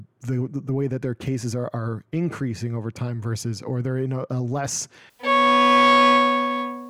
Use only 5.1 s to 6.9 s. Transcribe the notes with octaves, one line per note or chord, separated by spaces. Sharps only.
B3 C#5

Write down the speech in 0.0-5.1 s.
the the way that their cases are are increasing over time versus, or they're in a, a less,